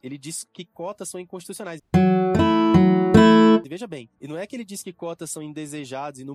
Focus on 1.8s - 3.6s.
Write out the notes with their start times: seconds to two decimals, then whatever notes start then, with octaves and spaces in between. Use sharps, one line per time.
1.94 F#3
2.35 A3 E4
2.74 F#3
3.14 A3 E4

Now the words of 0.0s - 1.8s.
Ele diz que cotas são inconstitucionais.